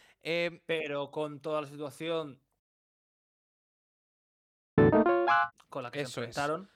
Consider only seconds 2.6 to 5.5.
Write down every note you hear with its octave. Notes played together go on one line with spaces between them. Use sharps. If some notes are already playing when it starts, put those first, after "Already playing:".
E2 A2 D3 F#4 A4 A6
A3 A#3 D#4
F4 C#5
F5 G#5 C6 D6 E6 F#6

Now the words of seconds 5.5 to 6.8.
con la que Eso se es. enfrentaron.